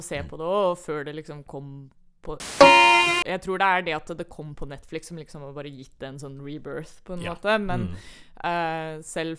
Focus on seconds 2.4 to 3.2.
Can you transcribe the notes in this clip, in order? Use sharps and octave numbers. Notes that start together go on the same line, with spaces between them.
C#4 F4 A#5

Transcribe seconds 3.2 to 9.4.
Jeg tror det er det at det kom på Netflix som liksom har bare gitt det en sånn rebirth, på en Ja. måte. Men Mm. uh, selv